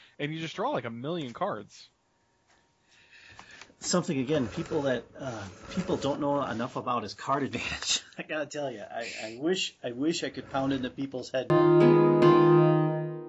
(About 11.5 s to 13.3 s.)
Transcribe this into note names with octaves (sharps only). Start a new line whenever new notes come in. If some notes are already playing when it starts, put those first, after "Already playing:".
Already playing: D#3 F4
G#3 B3
D#3 F4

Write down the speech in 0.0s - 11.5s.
and you just draw like a million cards. something again. People that uh, people don't know enough about is card advantage. I gotta tell you, I, I wish I wish I could pound into people's head